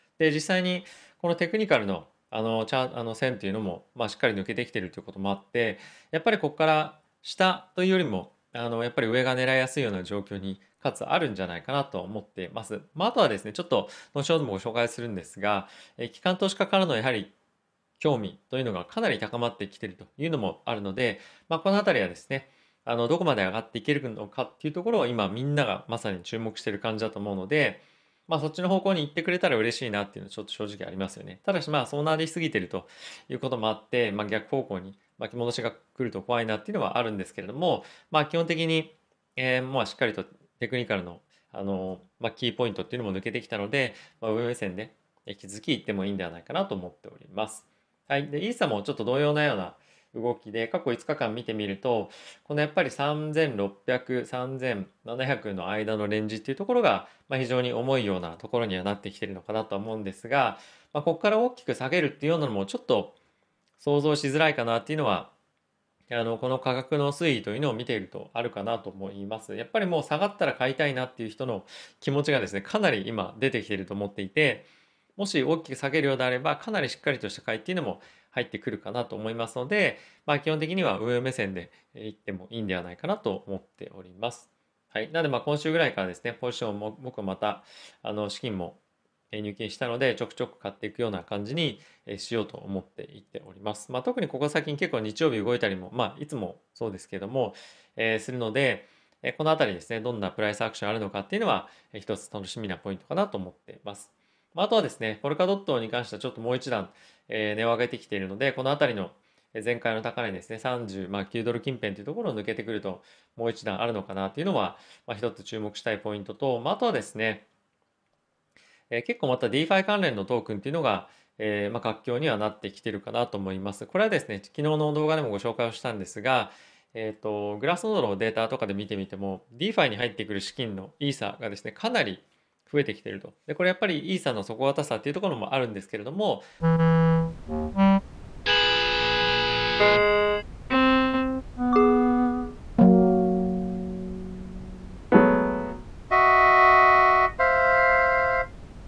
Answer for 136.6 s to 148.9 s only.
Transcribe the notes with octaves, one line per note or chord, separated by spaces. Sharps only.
E3
E3
D#2
G3
A#2 F3 G#4 B4 G#6 E7 F#7
G#3 C7
C4
B3
G#4 D6
F#3 A#3
F#3 G#3 A3 B3
F#4 D#5 E5
C5 E5 F5